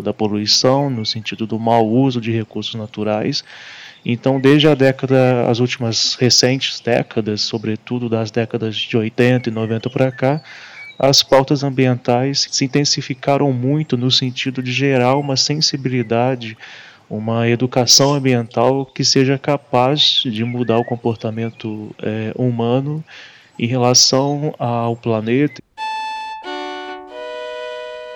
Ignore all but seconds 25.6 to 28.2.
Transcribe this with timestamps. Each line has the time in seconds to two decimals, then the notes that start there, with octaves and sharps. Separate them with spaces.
25.78 A5
26.44 D4 F#4
27.10 B4 D#5